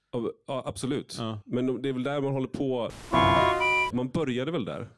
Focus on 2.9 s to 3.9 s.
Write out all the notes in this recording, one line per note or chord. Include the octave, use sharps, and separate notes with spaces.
G1 C2 F#2 E4 F4 C#6
F#4 D#5
B5 D7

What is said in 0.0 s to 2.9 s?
Ja, absolut. Ja. Men det är väl där man håller på.